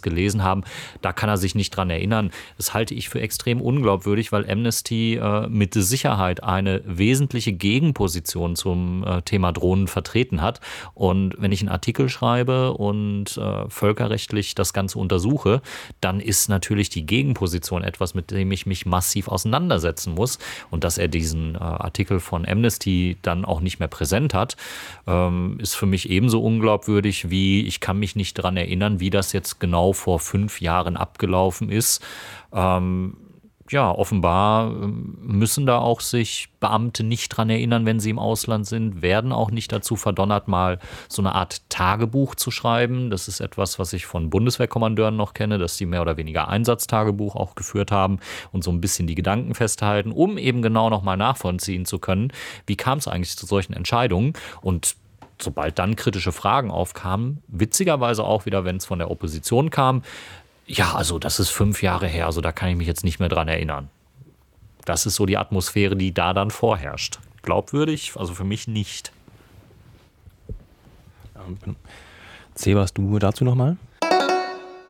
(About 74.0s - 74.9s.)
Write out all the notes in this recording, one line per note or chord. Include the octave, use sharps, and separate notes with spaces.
E4
F#4
C#4
F#4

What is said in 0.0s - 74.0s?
gelesen haben, da kann er sich nicht dran erinnern. Das halte ich für extrem unglaubwürdig, weil Amnesty äh, mit Sicherheit eine wesentliche Gegenposition zum äh, Thema Drohnen vertreten hat. Und wenn ich einen Artikel schreibe und äh, völkerrechtlich das Ganze untersuche, dann ist natürlich die Gegenposition etwas, mit dem ich mich massiv auseinandersetzen muss. Und dass er diesen äh, Artikel von Amnesty dann auch nicht mehr präsent hat, ähm, ist für mich ebenso unglaubwürdig, wie ich kann mich nicht daran erinnern, wie das jetzt genau vor fünf Jahren abgelaufen ist. Ähm, ja, offenbar ähm, müssen da auch sich Beamte nicht dran erinnern, wenn sie im Ausland sind, werden auch nicht dazu verdonnert, mal so eine Art Tagebuch zu schreiben. Das ist etwas, was ich von Bundeswehrkommandeuren noch kenne, dass sie mehr oder weniger Einsatztagebuch auch geführt haben und so ein bisschen die Gedanken festhalten, um eben genau nochmal nachvollziehen zu können, wie kam es eigentlich zu solchen Entscheidungen und sobald dann kritische Fragen aufkamen, witzigerweise auch wieder, wenn es von der Opposition kam, ja, also das ist fünf Jahre her, also da kann ich mich jetzt nicht mehr dran erinnern. Das ist so die Atmosphäre, die da dann vorherrscht. Glaubwürdig, also für mich nicht. Sebas, du dazu nochmal?